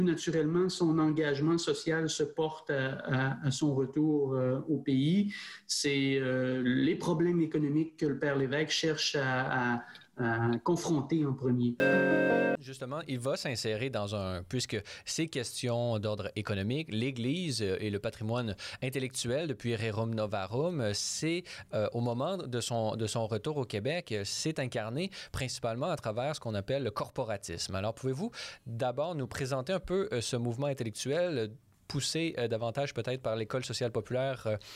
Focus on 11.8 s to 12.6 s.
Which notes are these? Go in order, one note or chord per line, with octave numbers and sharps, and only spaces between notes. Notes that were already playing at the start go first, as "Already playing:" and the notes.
Already playing: C#3 F#3 A#3 D#4 C5
F#3
D#4
A#3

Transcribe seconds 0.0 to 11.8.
naturellement, son engagement social se porte à, son retour au pays. C'est les problèmes économiques que le Père Lévesque cherche à confronter en premier.